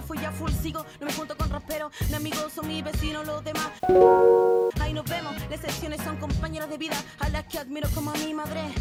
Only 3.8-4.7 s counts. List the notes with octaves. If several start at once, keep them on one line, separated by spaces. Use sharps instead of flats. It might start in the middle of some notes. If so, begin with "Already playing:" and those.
F#5
F#4
C#5
A#4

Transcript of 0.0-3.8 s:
Fui ya full, No me junto con raperos, mi amigos son mis vecinos, los demás.